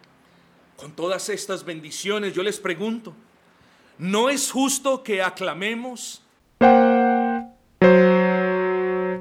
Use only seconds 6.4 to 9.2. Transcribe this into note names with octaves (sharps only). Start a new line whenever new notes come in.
A#3 C5 F#5 G5
F#3 C5